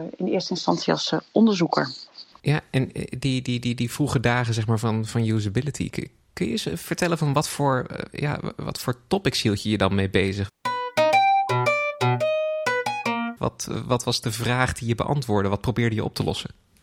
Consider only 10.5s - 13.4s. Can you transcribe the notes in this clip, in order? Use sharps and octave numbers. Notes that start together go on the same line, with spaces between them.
B4
D#4
G5
B2
D5
B2
D#5
B4
G#5
A#3